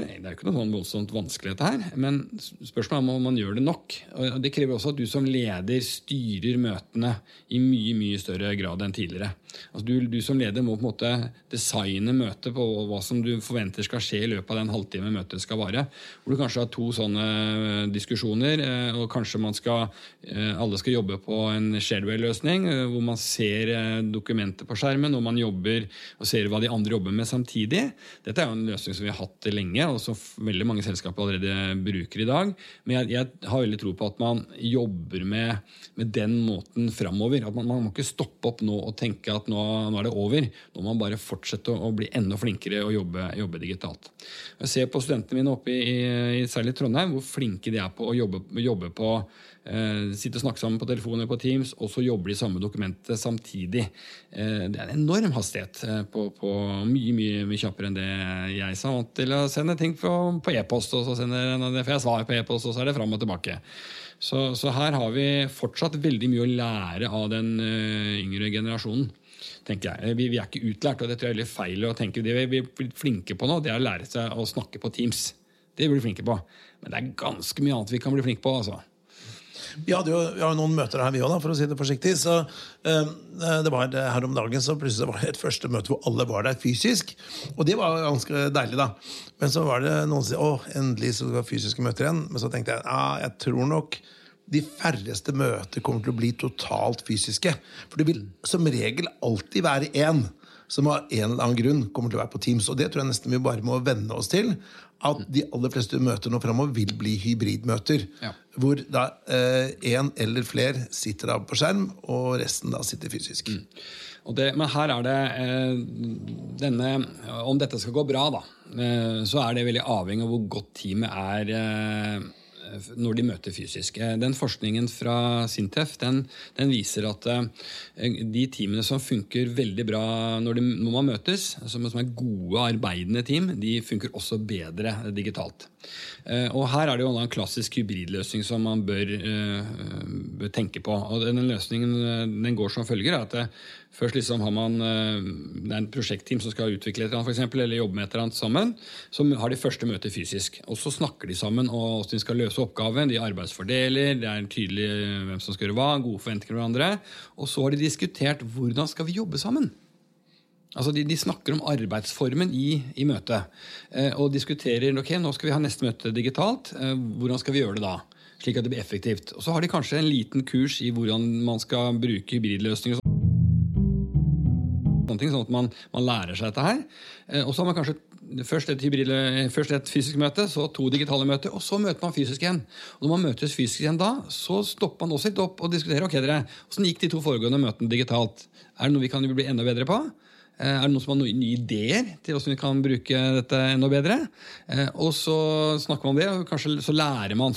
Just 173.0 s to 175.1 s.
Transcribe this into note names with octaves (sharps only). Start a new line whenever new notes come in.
A#1 G#2 D#3 G#3
F#1 F2 A#2 E3
B1 D3 G3
C#2 D3 E3
F2 B2
C2 D#3 G#3